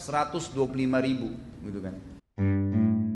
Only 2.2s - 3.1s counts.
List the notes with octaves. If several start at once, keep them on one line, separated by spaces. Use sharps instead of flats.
G2
A2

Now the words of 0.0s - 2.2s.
125 ribu gitu kan